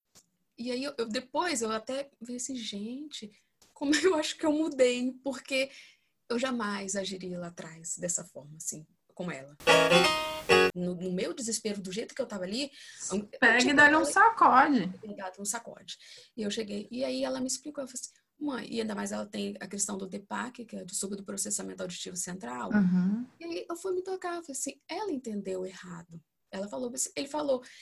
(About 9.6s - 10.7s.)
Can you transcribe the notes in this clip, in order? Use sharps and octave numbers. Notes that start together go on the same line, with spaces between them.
E3 C#4 A#4 D#5
F3 C4 F#4
D#4 C6 D#6
F#2 F#4 G#4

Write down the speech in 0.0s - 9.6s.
E aí, eu, eu depois, eu até vi assim, gente, como eu acho que eu mudei, porque eu jamais agiria lá atrás dessa forma, assim, com ela.